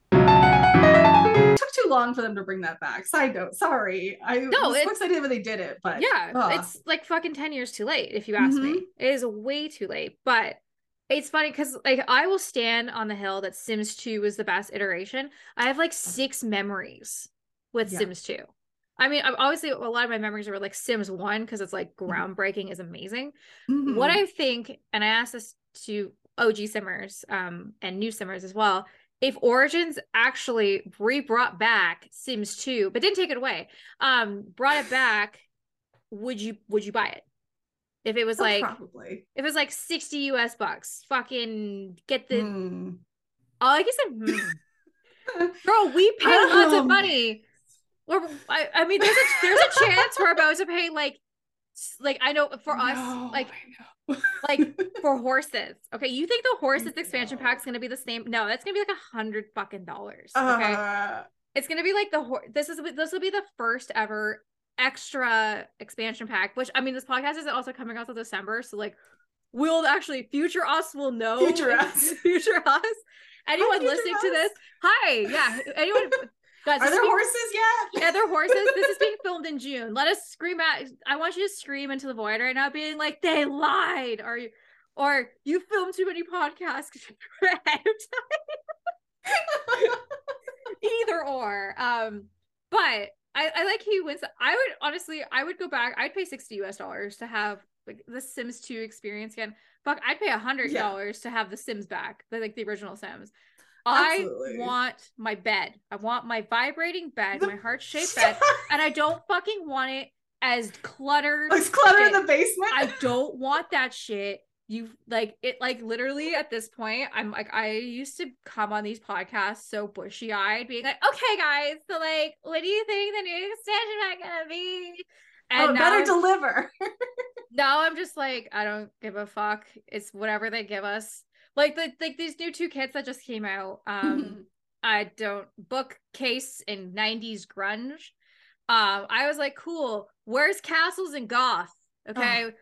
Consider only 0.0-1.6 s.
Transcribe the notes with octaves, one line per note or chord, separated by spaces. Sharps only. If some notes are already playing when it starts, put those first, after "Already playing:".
C#2 B2 F#3
A5
F#5
G#5
F#5
F#2 E3
D#5
E5
A5
G#5
A4
C#3 F#3 G#4